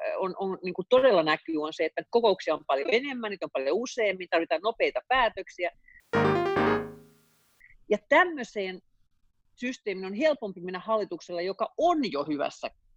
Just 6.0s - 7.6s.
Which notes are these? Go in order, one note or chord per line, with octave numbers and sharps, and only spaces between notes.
G#1 G#2 D#3 A#3 A#4
G4
F4
G4
G#1 G#2 D#3 A#3 G4
G#4